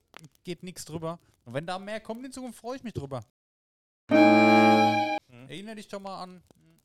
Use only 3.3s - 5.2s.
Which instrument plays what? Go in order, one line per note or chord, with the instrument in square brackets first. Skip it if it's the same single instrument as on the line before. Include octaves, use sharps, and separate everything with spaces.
[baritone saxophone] A2 [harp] D#4 [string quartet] G5 G#5